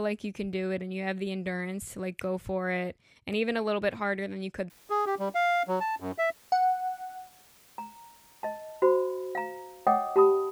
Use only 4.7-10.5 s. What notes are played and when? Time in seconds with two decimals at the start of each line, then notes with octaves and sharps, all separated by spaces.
4.90 G#4
5.06 G4
5.19 G3
5.35 F5
5.68 F#3
5.80 A5
6.00 F#2
6.18 E5
6.52 F#5
7.78 A#5
8.43 D#5 A5
8.82 F#4 C5 B5
9.35 F5 A#5
9.87 C#5 D#5 F#5 G5 D6 D#6
10.16 G4 A5 B5 D#6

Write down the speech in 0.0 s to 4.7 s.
like you can do it and you have the endurance to like go for it. And even a little bit harder than you could